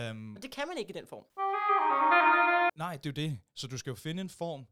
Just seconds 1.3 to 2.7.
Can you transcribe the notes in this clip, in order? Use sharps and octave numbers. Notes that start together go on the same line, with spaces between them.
G4
G#4
G4
D#4
C#4
D#4
F4
D#4
F4
F4